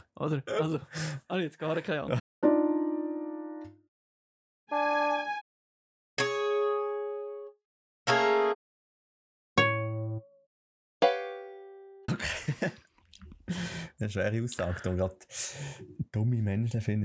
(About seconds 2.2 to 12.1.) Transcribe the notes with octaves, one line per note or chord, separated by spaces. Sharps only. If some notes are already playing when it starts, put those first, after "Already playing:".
D4 D#4 F4 D5
D4 G#5
G#4 C#5
A3 A#3 C#4 G#4
A2 C#5
G4 B4 C#5 F5 F#5